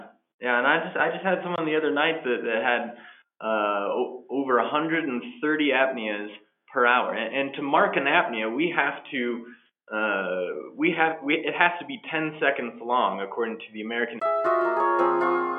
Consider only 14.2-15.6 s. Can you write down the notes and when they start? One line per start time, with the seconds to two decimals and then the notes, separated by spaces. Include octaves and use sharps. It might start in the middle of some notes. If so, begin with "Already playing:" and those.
14.21 G#4 E5
14.44 F4 F#4 D#5 E5
14.61 A#3 F4
14.76 G#4 C#5
14.98 F3 C4 G#5
15.20 C4 F4 F#5 C#6